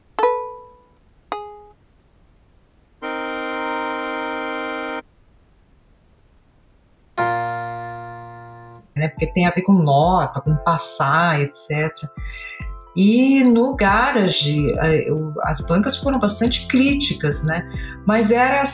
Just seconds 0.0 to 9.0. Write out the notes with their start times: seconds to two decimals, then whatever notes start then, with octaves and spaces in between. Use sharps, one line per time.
0.19 A4 B4
1.32 G#4
3.02 C4 D#4 A#4 C6
7.18 A#2 F4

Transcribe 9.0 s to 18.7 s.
né? Porque tem a ver com nota, com passar, etc. E no garage, é, as bancas foram bastante críticas, né? Mas era,